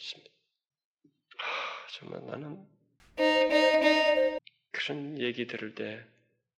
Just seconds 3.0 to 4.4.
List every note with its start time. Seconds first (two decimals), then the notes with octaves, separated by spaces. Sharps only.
3.18 D#4 C5
3.35 C5
3.51 D#4 D5
3.61 C5
3.72 D#5
3.83 D#4 D5
3.94 D#5
4.05 D5
4.16 C5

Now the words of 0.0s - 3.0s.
있습니다. 하, 정말 나는